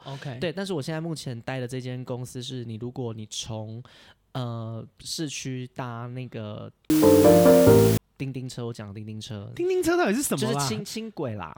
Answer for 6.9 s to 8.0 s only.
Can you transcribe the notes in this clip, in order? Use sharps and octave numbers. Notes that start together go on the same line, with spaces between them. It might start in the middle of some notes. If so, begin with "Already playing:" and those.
Already playing: D#3
G2 A4 C5
F3 A#4 D5
C4 A#4 D5
A1 G4 A#4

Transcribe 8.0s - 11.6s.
叮叮车，我讲叮叮车，叮叮车到底是什么？就是轻轻轨啦。